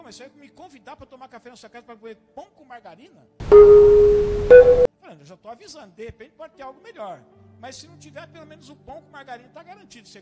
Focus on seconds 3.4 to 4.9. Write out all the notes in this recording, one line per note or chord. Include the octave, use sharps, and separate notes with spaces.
G#4
B4